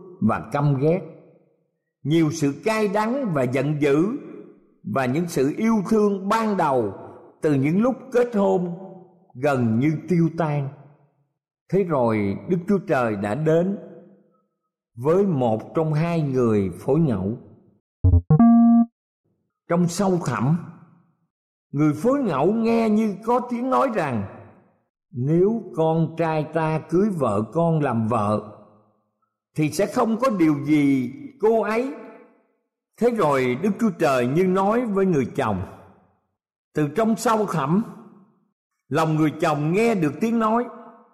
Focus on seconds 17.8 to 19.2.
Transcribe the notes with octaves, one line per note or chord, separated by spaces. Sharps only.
F#2
F2
D#3
A#3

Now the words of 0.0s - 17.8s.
và căm ghét nhiều sự cay đắng và giận dữ và những sự yêu thương ban đầu từ những lúc kết hôn gần như tiêu tan. Thế rồi đức chúa trời đã đến với một trong hai người phối ngẫu.